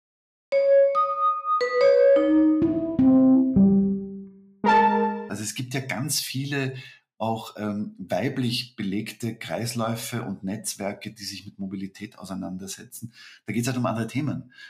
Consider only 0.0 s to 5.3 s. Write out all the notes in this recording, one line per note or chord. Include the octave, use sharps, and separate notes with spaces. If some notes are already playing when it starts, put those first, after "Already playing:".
C#5
D#6
B4
C#5
D#4
E4
C4
G3
G#3 A#4 A5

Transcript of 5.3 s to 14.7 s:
Also es gibt ja ganz viele auch ähm, weiblich belegte Kreisläufe und Netzwerke, die sich mit Mobilität auseinandersetzen. Da geht es halt um andere Themen.